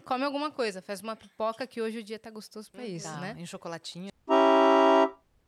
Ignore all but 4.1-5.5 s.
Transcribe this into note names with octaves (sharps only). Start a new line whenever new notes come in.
C#4 E4 G4 E5 A#5